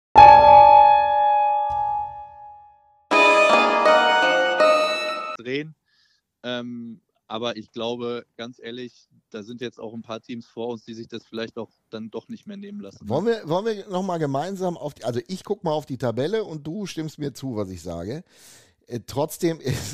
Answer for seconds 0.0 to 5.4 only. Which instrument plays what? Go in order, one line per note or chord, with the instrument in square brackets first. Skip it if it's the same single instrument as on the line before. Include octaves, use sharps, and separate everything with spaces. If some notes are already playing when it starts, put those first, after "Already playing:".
[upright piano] D5 G#5 A5
[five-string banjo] E4 G#4 [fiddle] D5 D#5
[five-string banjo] A#3 G#4
[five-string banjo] A#4 D#5 [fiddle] F#5
[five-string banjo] F3
[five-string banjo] D#5 [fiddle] E6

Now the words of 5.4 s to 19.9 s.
drehen. Ähm, aber ich glaube, ganz ehrlich, da sind jetzt auch ein paar Teams vor uns, die sich das vielleicht auch dann doch nicht mehr nehmen lassen. Wollen wir, wollen wir nochmal gemeinsam auf die, also ich guck mal auf die Tabelle und du stimmst mir zu, was ich sage. Äh, trotzdem ist